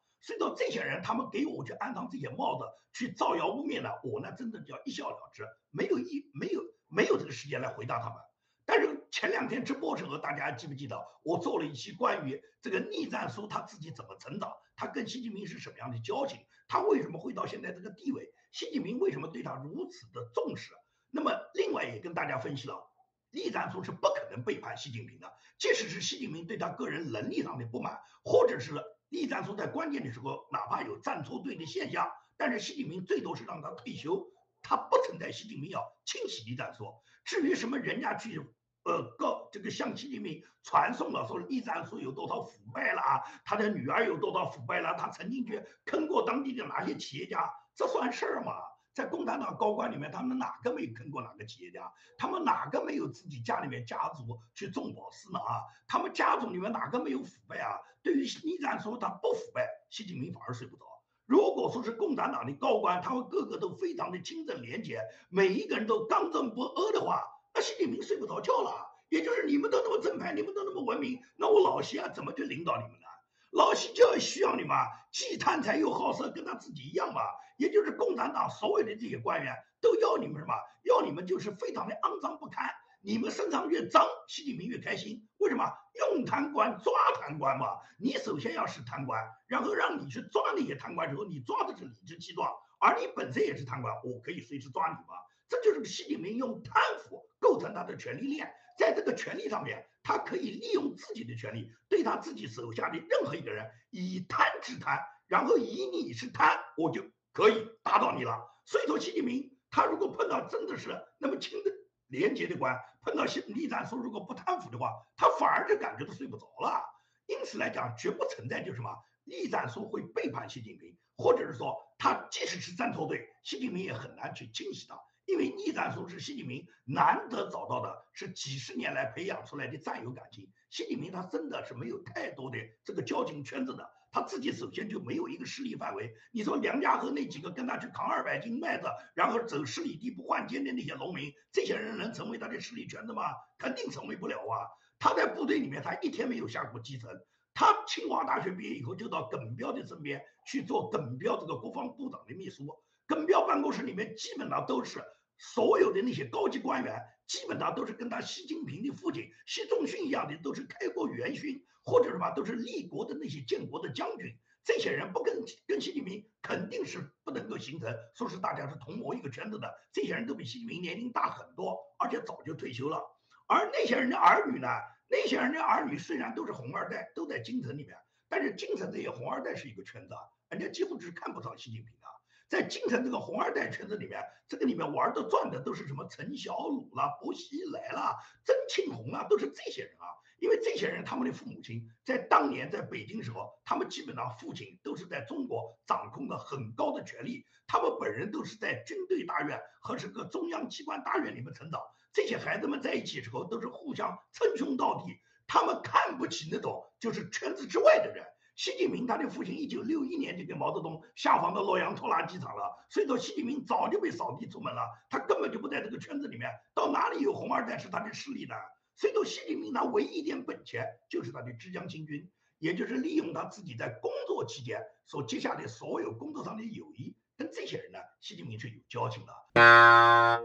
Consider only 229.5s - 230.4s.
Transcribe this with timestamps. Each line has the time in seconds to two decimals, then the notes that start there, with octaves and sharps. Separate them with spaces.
229.56 A#2